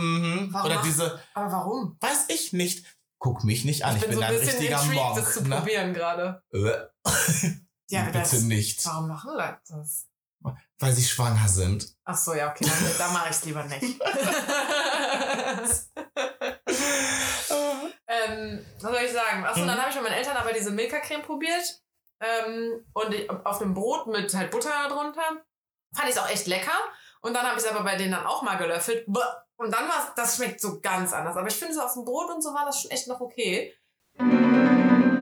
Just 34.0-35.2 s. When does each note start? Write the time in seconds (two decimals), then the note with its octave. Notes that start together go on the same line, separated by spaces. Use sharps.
34.19 D3 F#3 A#3 B3 D4 F#4
34.31 C4
34.43 B3
34.54 C4
34.66 B3
34.78 C4
34.89 B3
35.01 C4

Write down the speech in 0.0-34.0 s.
Mhm. Warum Oder diese, Aber warum? weiß ich nicht. Guck mich nicht an, ich, ich bin, bin so ein ein bisschen richtiger intrigued, das zu Monk. Ne? probieren gerade. Äh, Ja, bitte das, nicht. warum machen Leute das? Weil sie schwanger sind. Ach so, ja, okay, dann, dann mache ich es lieber nicht. ähm, was soll ich sagen? Achso, Mhm. dann habe ich mit meinen Eltern aber diese Milka-Creme probiert. Ähm, und ich, auf dem Brot mit halt Butter drunter. Fand ich es auch echt lecker. Und dann habe ich es aber bei denen dann auch mal gelöffelt. Und dann war das schmeckt so ganz anders. Aber ich finde so auf dem Brot und so war das schon echt noch okay.